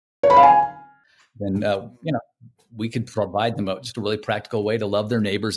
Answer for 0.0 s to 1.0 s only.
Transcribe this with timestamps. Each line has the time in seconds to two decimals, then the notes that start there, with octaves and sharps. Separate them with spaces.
0.23 C#5
0.30 B5
0.36 F5
0.43 G#5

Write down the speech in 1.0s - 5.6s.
Then, uh, you know, we could provide them a, just a really practical way to love their neighbors.